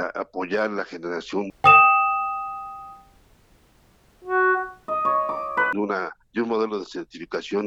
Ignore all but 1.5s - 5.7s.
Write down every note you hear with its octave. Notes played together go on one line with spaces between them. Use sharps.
G5 D#6 E7
F#4
D#5
C#5
D6
B4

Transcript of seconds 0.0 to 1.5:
apoyar la generación